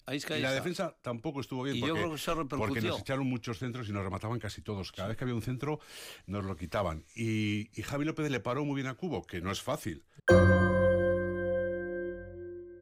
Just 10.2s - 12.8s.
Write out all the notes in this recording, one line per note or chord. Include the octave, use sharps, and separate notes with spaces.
G1 F#2 F4 C5 G6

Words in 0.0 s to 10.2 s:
Ahí es que y la está. defensa tampoco estuvo bien Y yo porque, creo que repercutió. porque nos echaron muchos centros y nos remataban casi todos. Cada vez que había un centro nos lo quitaban. Y, y Javi López le paró muy bien a Cubo, que no es fácil.